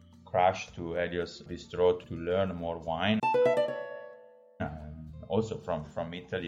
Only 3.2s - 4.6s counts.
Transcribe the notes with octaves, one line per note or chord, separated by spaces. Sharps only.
A5
B4
E5
D5
C#5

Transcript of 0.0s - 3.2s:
Crush to Elliot's Bistro to learn more wine.